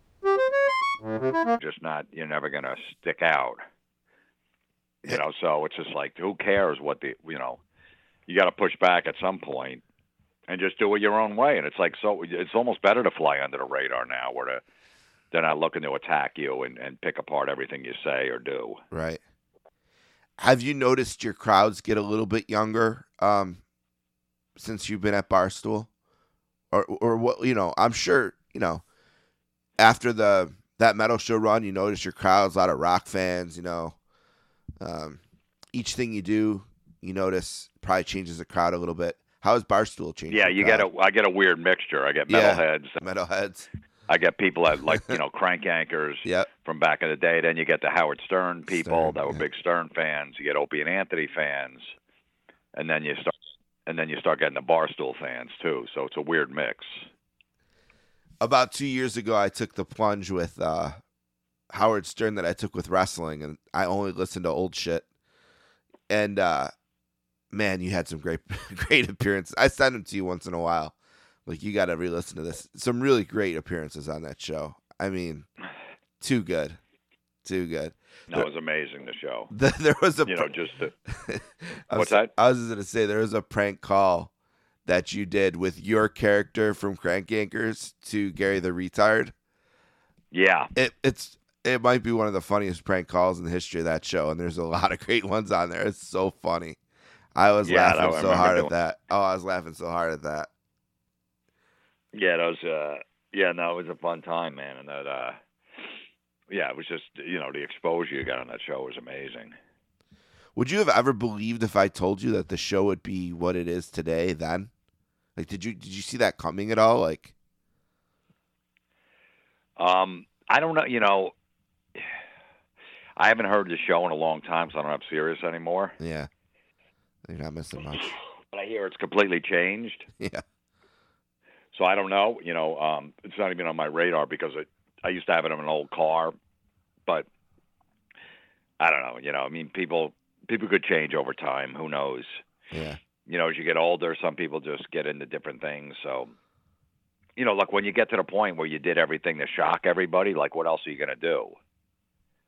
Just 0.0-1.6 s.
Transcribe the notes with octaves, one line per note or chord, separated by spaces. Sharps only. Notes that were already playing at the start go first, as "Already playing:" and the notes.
G4
C5
C#5
C6
C#6
A2
C3
E4
A#3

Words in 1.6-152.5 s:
just not. You're never going to stick out. You know, so it's just like who cares what the you know. You got to push back at some point and just do it your own way. And it's like so. It's almost better to fly under the radar now, where to, they're not looking to attack you and, and pick apart everything you say or do. right have you noticed your crowds get a little bit younger um since you've been at barstool or or what you know i'm sure you know after the that metal show run you notice your crowds a lot of rock fans you know um each thing you do you notice probably changes the crowd a little bit how has barstool changed Yeah, you get a. I get a weird mixture. I get Yeah. metalheads. metalheads I get people that like you know crank yankers Yep. from back in the day. Then you get the Howard Stern people Stern, that were yeah. big Stern fans. You get Opie and Anthony fans, and then you start and then you start getting the Barstool fans too. So it's a weird mix. about two years ago, I took the plunge with uh, Howard Stern that I took with wrestling, and I only listened to old shit. And uh, man, you had some great, great appearances. I send them to you once in a while. Like you got to re-listen to this. Some really great appearances on that show. I mean, too good, too good. That was amazing. The show. The, there was a You know, just What's was, that? I was just gonna say there was a prank call that you did with your character from Crank Yankers to Gary the Retard. yeah. it it's it might be one of the funniest prank calls in the history of that show, and there's a lot of great ones on there. It's so funny. I was Yeah, I laughing so hard at that. Oh, I was laughing so hard at that. Yeah, that was uh yeah, no, it was a fun time, man, and that uh yeah, it was just you know, the exposure you got on that show was amazing. Would you have ever believed if I told you that the show would be what it is today? Then, like, did you did you see that coming at all? Like, Um I don't know, you know I haven't heard the show in a long time, so I don't have Sirius anymore. yeah, you're not missing much. But I hear it's completely changed. Yeah, So I don't know, you know, um it's not even on my radar because it I used to have it in an old car, but I don't know, you know, I mean people people could change over time, who knows. yeah, you know, as you get older, some people just get into different things. So, you know, look, when you get to the point where you did everything to shock everybody, like what else are you going to do?